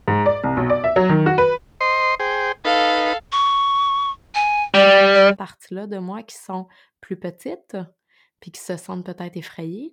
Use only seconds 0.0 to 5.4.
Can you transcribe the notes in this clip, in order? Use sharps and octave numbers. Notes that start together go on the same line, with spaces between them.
G#2
D5
C2
B1
D5
E5
F#3
D#3
F#4
B4
C5 D#5 C6
G#4 C5 G5
D#4 A4 B4 F5
C#6
G#5
G3 D5
D5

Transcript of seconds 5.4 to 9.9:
parties-là de moi qui sont plus petites, puis qui se sentent peut-être effrayées